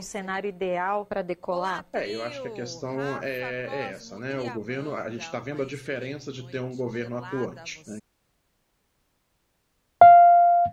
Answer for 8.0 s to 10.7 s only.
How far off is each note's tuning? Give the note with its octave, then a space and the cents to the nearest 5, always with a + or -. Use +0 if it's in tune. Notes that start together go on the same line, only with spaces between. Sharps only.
F5 -5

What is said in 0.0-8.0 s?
cenário ideal para decolar? É, eu acho que a questão Rafa, é, é, essa, né? O governo, a gente está vendo a diferença de ter um governo atuante, né?